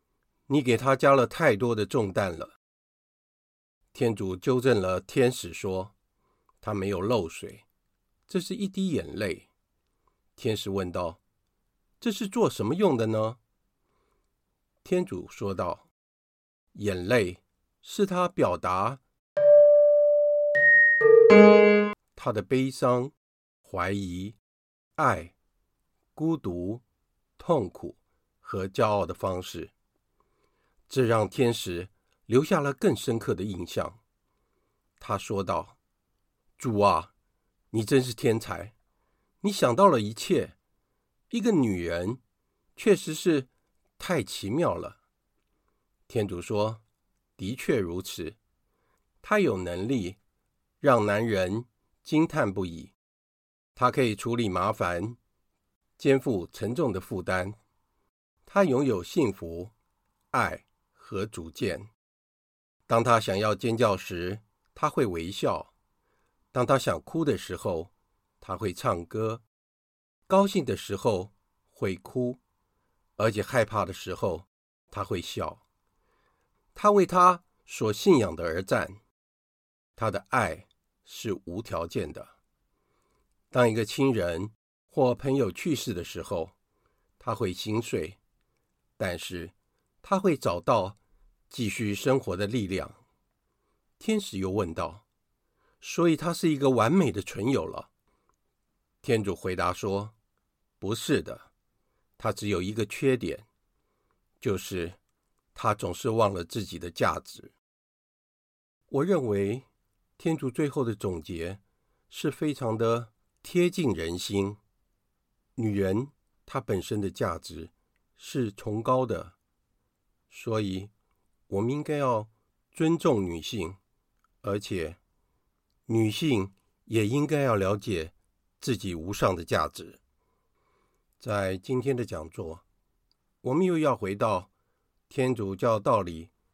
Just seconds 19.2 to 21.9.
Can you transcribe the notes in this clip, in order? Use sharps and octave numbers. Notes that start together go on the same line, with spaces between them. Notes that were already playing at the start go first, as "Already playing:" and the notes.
D5
A#6
A4 A#4
G#3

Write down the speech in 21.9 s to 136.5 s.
他的悲伤、怀疑、爱、孤独、痛苦和骄傲的方式，这让天使留下了更深刻的印象。他说道：“主啊，你真是天才！你想到了一切。一个女人，确实是太奇妙了。”天主说：“的确如此。”他有能力让男人惊叹不已，他可以处理麻烦，肩负沉重的负担。他拥有幸福、爱和主见。当他想要尖叫时，他会微笑；当他想哭的时候，他会唱歌；高兴的时候会哭，而且害怕的时候他会笑。他为他所信仰的而战。他的爱是无条件的。当一个亲人或朋友去世的时候，他会心碎，但是他会找到继续生活的力量。天使又问道：“所以他是一个完美的存有了？”天主回答说：“不是的，他只有一个缺点，就是他总是忘了自己的价值。”我认为。天主最后的总结是非常的贴近人心。女人她本身的价值是崇高的，所以我们应该要尊重女性，而且女性也应该要了解自己无上的价值。在今天的讲座，我们又要回到天主教道理